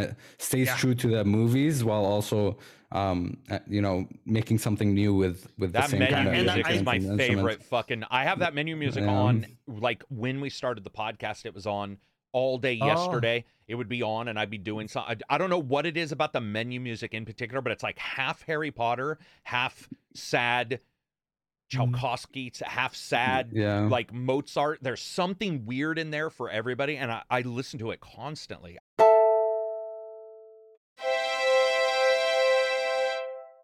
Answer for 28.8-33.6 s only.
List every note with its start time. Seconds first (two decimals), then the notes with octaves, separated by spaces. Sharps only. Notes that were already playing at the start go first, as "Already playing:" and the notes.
28.99 A4 E5 A5
31.01 C5 E5 G5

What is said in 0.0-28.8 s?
It stays Yeah. true to the movies while also, um, uh, you know, making something new with with the That same menu kind of and music I- is my favorite fucking. I have that menu music Yeah. on like when we started the podcast. It was on all day Oh. yesterday. It would be on, and I'd be doing something. I don't know what it is about the menu music in particular, but it's like half Harry Potter, half sad Tchaikovsky, half sad Yeah. like Mozart. There's something weird in there for everybody, and I, I listen to it constantly.